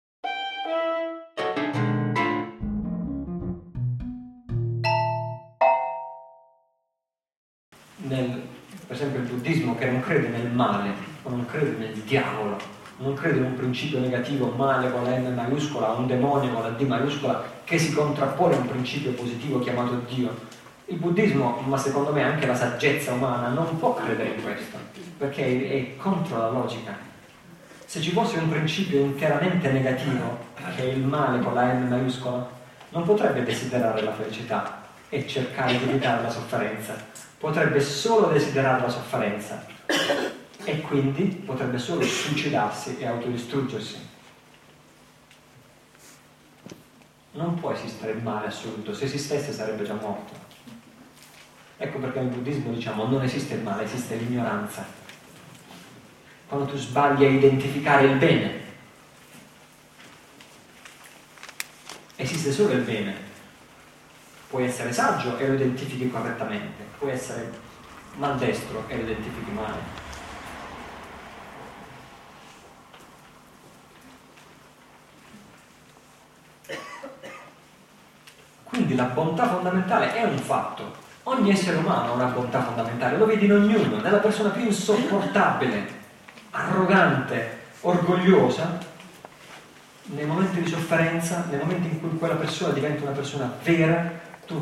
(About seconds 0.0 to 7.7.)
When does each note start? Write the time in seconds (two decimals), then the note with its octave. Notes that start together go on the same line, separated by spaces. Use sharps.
0.25 G5
0.67 E4
1.37 F#4 A4 C#5 D#5
1.56 D4 D#4 G#4 A4 E5 G#5
1.73 B2 D3 D#3 F#3 G#3
2.16 D2 A2 D3 F4 A4 B5
2.61 D1 G#1 G#3
2.83 F3 A3 A#3
3.04 C#2 A#3 C#4
3.27 F3
3.39 E1 F#2 F3
3.75 B2
4.00 B3
4.49 A#2 D#3
4.84 E5 A5 A#5
5.61 C5 E5 F#5 G5 A#5 C6